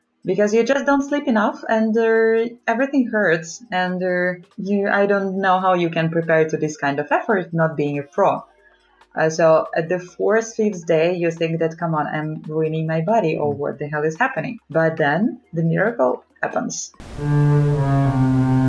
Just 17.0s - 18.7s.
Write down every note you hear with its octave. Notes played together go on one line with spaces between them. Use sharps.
D3
C#3
C3
C3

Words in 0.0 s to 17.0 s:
Because you just don't sleep enough, and uh, everything hurts, and uh, you I don't know how you can prepare to this kind of effort, not being a pro. Uh, so at the fourth, fifth day, you think that, come on, I'm ruining my body, or what the hell is happening? But then the miracle happens.